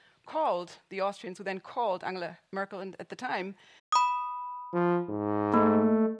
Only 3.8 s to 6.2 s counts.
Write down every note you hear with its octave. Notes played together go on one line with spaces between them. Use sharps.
B5 D#6
F3
G#2
A3 A#3